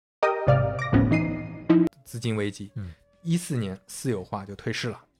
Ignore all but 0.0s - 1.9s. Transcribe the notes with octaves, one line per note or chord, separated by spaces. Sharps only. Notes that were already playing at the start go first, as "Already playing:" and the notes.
G4 A#4 D#5 G5 D#6
G#1 C3 D5 F5 F6
D6 A#6
G1 D2 A2 F3 B3 C#4
E3 D#4 C7 D#7
F3 D#4 E4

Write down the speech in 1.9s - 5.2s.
资金危机。嗯，一四年私有化就退市了。